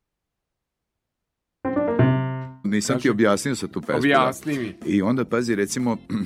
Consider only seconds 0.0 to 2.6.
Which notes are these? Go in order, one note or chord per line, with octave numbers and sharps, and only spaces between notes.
C4
D4
A#3
C3